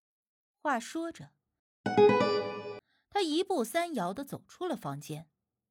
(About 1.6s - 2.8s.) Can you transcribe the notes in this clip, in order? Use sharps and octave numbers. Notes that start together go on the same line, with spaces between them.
F#5
G#4
B4
D5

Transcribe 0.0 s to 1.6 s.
话说着，